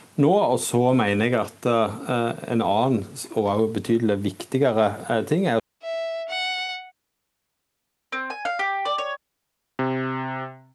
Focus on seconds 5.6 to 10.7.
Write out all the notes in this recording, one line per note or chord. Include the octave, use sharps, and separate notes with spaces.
E5
F#5
C4
G#5
F5
G4
D5
C#5
C3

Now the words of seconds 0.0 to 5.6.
nå. Og så mener jeg at eh, en annen og også betydelig viktigere eh, ting er